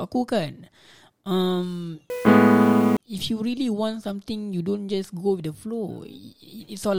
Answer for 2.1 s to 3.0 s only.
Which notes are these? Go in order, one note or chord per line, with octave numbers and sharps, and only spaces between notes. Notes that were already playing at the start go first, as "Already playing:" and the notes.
Already playing: B4
A2 G#3 B3